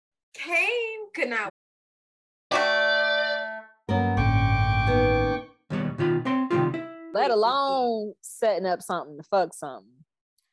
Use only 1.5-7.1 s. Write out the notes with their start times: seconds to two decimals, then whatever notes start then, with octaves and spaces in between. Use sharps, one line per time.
2.52 A3 F#4 G4 D5
3.89 G2 F#3 A#3 B3 C#4 A#4
4.17 A1 D3 G5 C#6 D6
4.87 D#3 B3
5.70 D#2 B2 G3 C#5
5.98 B2 D#3 F4 B5
6.25 C4 C#5 C6
6.50 C3 D#3 G3 G#3 D#4 F4
6.74 E4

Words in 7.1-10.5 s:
Let alone setting up something to fuck something.